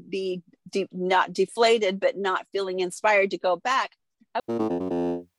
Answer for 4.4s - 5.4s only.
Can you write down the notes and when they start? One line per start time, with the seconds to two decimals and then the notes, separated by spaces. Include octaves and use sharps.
4.49 A#2
4.59 A2
4.69 F2
4.80 F#2
4.90 F2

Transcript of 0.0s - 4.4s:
be de- not deflated but not feeling inspired to go back i